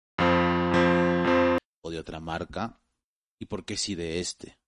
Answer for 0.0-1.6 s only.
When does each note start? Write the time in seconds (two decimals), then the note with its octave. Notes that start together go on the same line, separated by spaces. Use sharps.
0.18 F2 F3 C4
0.71 F2 F3 C4
1.24 F2 F3 C4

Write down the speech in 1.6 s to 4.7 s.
o de otra marca? ¿Y por qué sí de este?